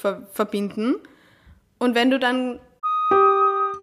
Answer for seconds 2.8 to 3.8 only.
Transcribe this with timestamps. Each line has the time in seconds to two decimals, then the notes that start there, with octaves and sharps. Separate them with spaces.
2.83 D#6
3.11 G4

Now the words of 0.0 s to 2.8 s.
ver verbinden. Und wenn du dann